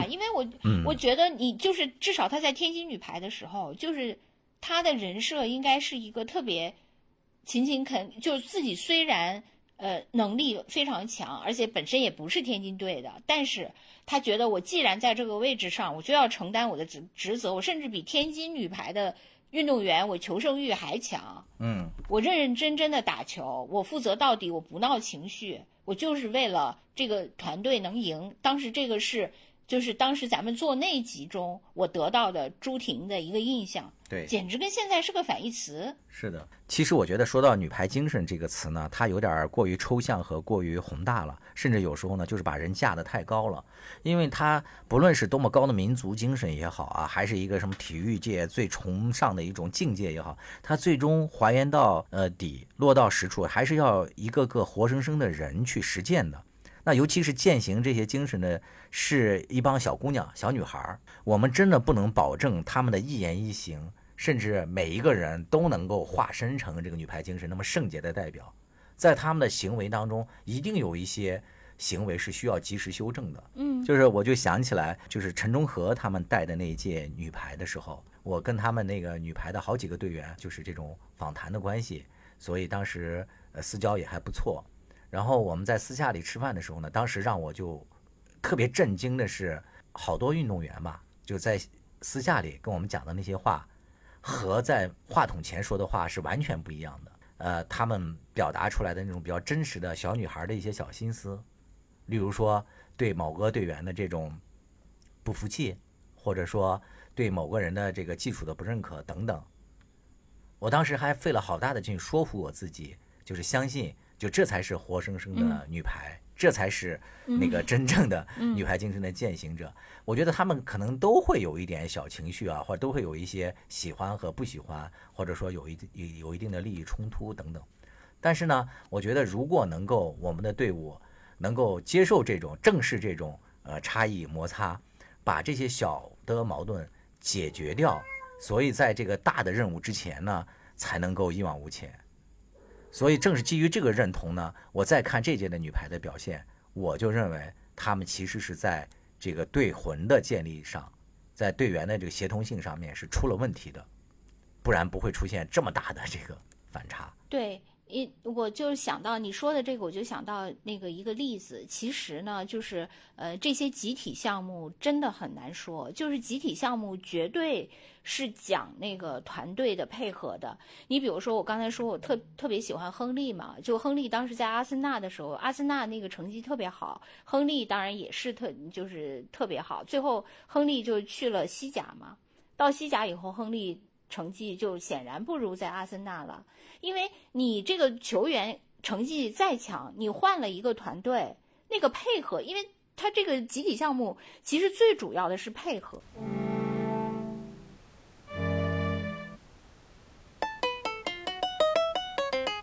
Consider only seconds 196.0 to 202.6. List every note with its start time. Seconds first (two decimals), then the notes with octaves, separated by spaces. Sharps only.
196.17 C#3 E3 G3 A3
198.31 F#2 E3 G#3 D5
200.42 A5
200.63 B4
200.85 A4
201.07 F4
201.27 F#4
201.43 F#5
201.60 D#5
201.76 E5
201.95 F#5
202.18 C#5
202.33 C4
202.47 G#4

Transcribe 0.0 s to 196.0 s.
因为我我觉得你就是至少他在天津女排的时候，就是他的人设应该是一个特别。勤勤恳，就是自己虽然呃能力非常强，而且本身也不是天津队的，但是他觉得我既然在这个位置上，我就要承担我的职职责，我甚至比天津女排的运动员我求胜欲还强。嗯，我认认真真的打球，我负责到底，我不闹情绪，我就是为了这个团队能赢。当时这个是。就是当时咱们做那集中，我得到的朱婷的一个印象，对，简直跟现在是个反义词。是的，其实我觉得说到“女排精神”这个词呢，它有点过于抽象和过于宏大了，甚至有时候呢，就是把人架得太高了。因为它不论是多么高的民族精神也好啊，还是一个什么体育界最崇尚的一种境界也好，它最终还原到呃底，落到实处，还是要一个个活生生的人去实践的。那尤其是践行这些精神的，是一帮小姑娘、小女孩儿。我们真的不能保证她们的一言一行，甚至每一个人都能够化身成这个女排精神那么圣洁的代表。在他们的行为当中，一定有一些行为是需要及时修正的。嗯，就是我就想起来，就是陈忠和他们带的那一届女排的时候，我跟他们那个女排的好几个队员就是这种访谈的关系，所以当时呃私交也还不错。然后我们在私下里吃饭的时候呢，当时让我就特别震惊的是，好多运动员吧，就在私下里跟我们讲的那些话，和在话筒前说的话是完全不一样的。呃，他们表达出来的那种比较真实的小女孩的一些小心思，例如说对某个队员的这种不服气，或者说对某个人的这个技术的不认可等等。我当时还费了好大的劲说服我自己，就是相信。就这才是活生生的女排，这才是那个真正的女排精神的践行者。我觉得他们可能都会有一点小情绪啊，或者都会有一些喜欢和不喜欢，或者说有一有有一定的利益冲突等等。但是呢，我觉得如果能够我们的队伍能够接受这种正视这种呃差异摩擦，把这些小的矛盾解决掉，所以在这个大的任务之前呢，才能够一往无前。所以正是基于这个认同呢，我再看这届的女排的表现，我就认为她们其实是在这个队魂的建立上，在队员的这个协同性上面是出了问题的，不然不会出现这么大的这个反差。对。一，我就想到你说的这个，我就想到那个一个例子。其实呢，就是呃，这些集体项目真的很难说。就是集体项目绝对是讲那个团队的配合的。你比如说，我刚才说我特特别喜欢亨利嘛，就亨利当时在阿森纳的时候，阿森纳那个成绩特别好，亨利当然也是特就是特别好。最后亨利就去了西甲嘛，到西甲以后，亨利。成绩就显然不如在阿森纳了，因为你这个球员成绩再强，你换了一个团队，那个配合，因为他这个集体项目其实最主要的是配合。